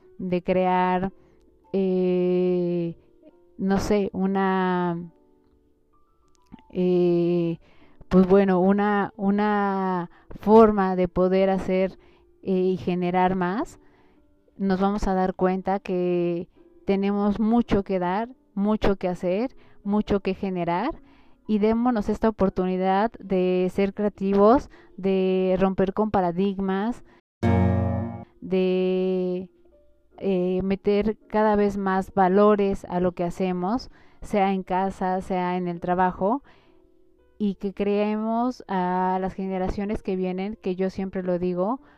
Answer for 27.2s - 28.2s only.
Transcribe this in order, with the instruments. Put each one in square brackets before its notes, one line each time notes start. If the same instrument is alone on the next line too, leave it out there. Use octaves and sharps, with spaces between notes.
[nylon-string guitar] F#2 A#2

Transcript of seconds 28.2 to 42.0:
de eh, meter cada vez más valores a lo que hacemos, sea en casa, sea en el trabajo, y que creemos a las generaciones que vienen, que yo siempre lo digo,